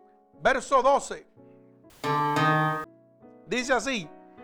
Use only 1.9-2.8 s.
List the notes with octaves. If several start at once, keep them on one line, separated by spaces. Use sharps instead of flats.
D3
D#3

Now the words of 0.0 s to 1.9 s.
verso 12.